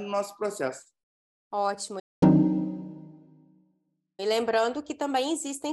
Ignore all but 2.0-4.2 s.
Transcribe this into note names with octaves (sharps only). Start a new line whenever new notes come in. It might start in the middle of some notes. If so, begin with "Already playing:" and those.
D#3 F#3 C4 D4 D#4